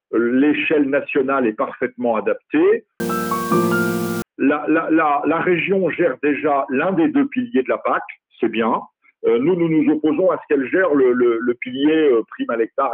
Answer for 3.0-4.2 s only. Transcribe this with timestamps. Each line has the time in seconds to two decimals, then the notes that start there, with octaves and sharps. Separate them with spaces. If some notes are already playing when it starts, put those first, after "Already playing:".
Already playing: G2 F3 A#3 G6
3.09 E6
3.31 C#6
3.51 A2 F3 A#3 D6
3.71 F6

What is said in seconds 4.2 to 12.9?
La, région gère déjà l'un des deux piliers de la PAC, c'est bien. Euh, nous, nous nous opposons à ce qu'elle gère le, le, pilier prime à l'hectare,